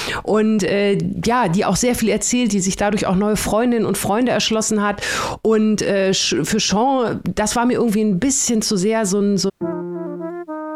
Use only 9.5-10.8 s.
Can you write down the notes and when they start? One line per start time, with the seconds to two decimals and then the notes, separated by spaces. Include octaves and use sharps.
9.61 F3 E4
9.72 D#4
9.88 F4
9.95 E4
10.07 D4
10.19 E4
10.30 F4
10.47 D#4